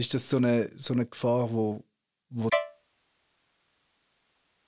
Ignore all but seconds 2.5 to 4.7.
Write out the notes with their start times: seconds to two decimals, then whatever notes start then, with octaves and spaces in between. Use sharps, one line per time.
2.51 D5 E5 C6 A6 B6 D7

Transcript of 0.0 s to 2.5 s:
ist das so eine, so eine Gefahr, wo, wo